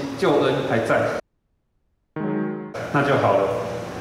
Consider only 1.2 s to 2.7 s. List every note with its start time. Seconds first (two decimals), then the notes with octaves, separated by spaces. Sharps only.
2.16 D#3
2.20 G#3
2.24 F#3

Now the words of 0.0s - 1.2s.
救恩还在，